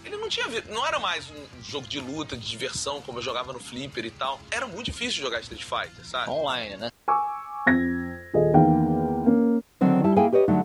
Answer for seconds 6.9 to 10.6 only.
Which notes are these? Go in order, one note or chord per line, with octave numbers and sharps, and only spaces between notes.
G#5 C#6 D6 E6
F2 G#6 A#6
D#1 G#4 A4 D#5
E2 D#3 A#3 F5 G5
A#3 C#4
D3 D#3 F#3 C4 D#4
G3 E4 A5
A#3 E4 G#4 E5 G5 G#5
G4 B4 C#5 D#5
D3 F#3 A3 D4 D#4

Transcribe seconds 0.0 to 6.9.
Ele não tinha não era mais um jogo de luta, de diversão, como eu jogava no Flipper e tal. Era muito difícil jogar Street Fighter, sabe? Online, né?